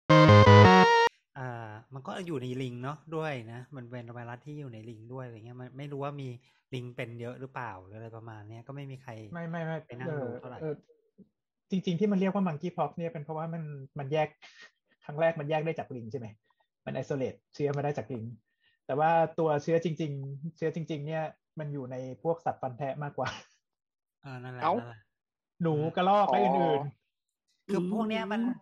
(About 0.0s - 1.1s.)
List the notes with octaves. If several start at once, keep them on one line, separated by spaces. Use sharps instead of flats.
D#3 C5
G#2 C5
G#2 B4
F#3 A#4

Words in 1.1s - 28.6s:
อ่ามันก็อยู่ในลิงเนาะด้วยนะมันเป็นไวรัสที่อยู่ในลิงด้วยอะไรเงี้ยมันไม่รู้ว่ามีลิงเป็นเยอะหรือเปล่าหรืออะไรประมาณเนี้ยก็ไม่มีใครไม่ไม่ไม่ไปนั่งเออดูเท่าไหร่เออ จริง ๆที่มันเรียกว่า monkeypox เนี่ยเป็นเพราะว่ามัน มันแยกครั้งแรกมันแยกได้จากลิงใช่ไหมมันไอโซเลตเชื้อมาได้จากลิงแต่ว่าตัวเชื้อจริง ๆ เชื้อจริง ๆ เนี่ยมันอยู่ในพวกสัตว์ฟันแทะมากกว่าเออนั่นแหละเอ้านั่นแหละหนูกระรอกและอ๋ออื่นคือพวกเนี้ยมัน